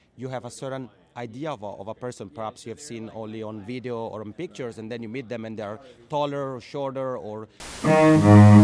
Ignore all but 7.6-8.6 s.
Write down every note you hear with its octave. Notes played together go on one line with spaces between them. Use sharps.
D#3
G#2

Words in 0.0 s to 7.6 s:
you have a certain idea of a, of a person. Perhaps you have seen only on video or on pictures and then you meet them and they're taller or shorter or